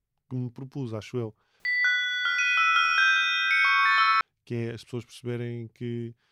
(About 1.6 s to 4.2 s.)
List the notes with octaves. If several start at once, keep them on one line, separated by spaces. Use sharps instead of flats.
B6
F#6
F6
D#7
E6
F6
G6
F6
C#7
C#6
A6
E6